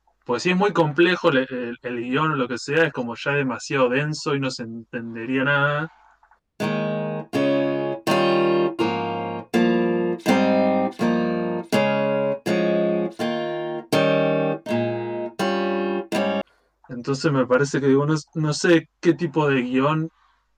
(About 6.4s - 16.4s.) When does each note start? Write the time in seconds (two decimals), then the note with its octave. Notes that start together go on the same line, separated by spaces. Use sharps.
6.60 D#2 D#3 G#3
7.33 C#3 G#3 C#4 F4
8.07 D#3 G3 C#4 F4
8.79 G#2 F3 A#3 C#4 F4
9.54 G2 F3 A#3
10.26 G#2 G3 C4 D#4
10.99 G2 F3 A#3 D#4
11.72 C#3 G#3 C#4
12.46 G#2 F3 G#3 C#4
13.19 D#3 A#3 F4
13.92 D#3 G3 C#4
14.66 A#2 G#3 D#4
15.39 G2 G3 C#4 F4
16.12 G#2 G3 C#4